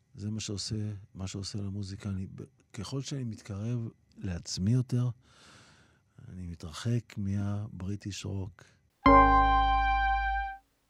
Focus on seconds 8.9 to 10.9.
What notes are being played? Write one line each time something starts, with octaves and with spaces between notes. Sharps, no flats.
G#1 C#4 A#4 G5 C6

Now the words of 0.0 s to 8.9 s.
זה מה שעושה, מה שעושה למוזיקה. אני, ככל שאני מתקרב לעצמי יותר, אני מתרחק מהבריטיש רוק.